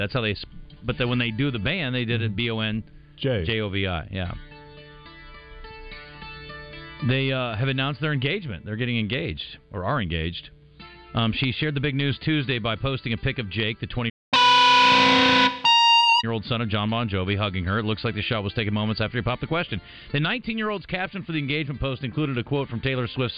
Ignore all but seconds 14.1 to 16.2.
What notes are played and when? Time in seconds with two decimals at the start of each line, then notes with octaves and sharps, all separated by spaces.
14.33 C4 B4
15.65 A#5